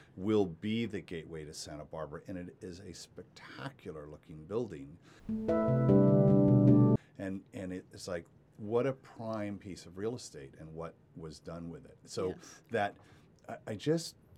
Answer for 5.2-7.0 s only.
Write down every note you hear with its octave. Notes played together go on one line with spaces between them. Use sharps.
A3
E4 B4 E5
C3
G3 D4 G4 B4
D3
G3 D4
B2
A3 D4 G4 D5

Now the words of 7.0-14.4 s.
and and it's like what a prime piece of real estate and what was done with it. So Yes. that I, I just